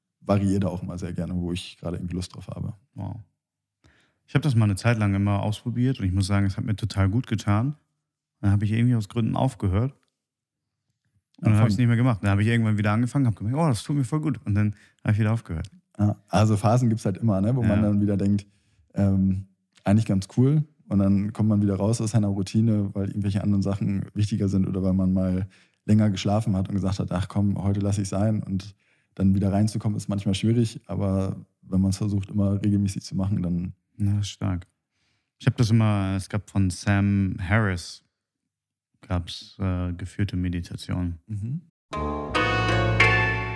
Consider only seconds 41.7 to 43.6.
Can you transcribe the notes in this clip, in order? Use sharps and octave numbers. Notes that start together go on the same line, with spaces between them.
D2 G#3
A#1 A2 F3 B3 D#4 F#4
F3 C#5
C#4 F#4 A4 A#4 C5 A5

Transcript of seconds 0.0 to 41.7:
variiere da auch immer sehr gerne, wo ich gerade irgendwie Lust drauf habe. Wow. Ich habe das mal eine Zeit lang immer ausprobiert und ich muss sagen, es hat mir total gut getan. Dann habe ich irgendwie aus Gründen aufgehört. Und dann habe ich es nicht mehr gemacht. Dann habe ich irgendwann wieder angefangen, habe gemerkt, oh, das tut mir voll gut. Und dann habe ich wieder aufgehört. Ja, also Phasen gibt es halt immer, ne, wo man Ja. dann wieder denkt, ähm, eigentlich ganz cool. Und dann kommt man wieder raus aus seiner Routine, weil irgendwelche anderen Sachen wichtiger sind oder weil man mal länger geschlafen hat und gesagt hat, ach komm, heute lasse ich sein. Und dann wieder reinzukommen, ist manchmal schwierig, aber wenn man es versucht, immer regelmäßig zu machen, dann Ist stark. Ich habe das immer, es gab von Sam Harris, gab es äh, geführte Meditation.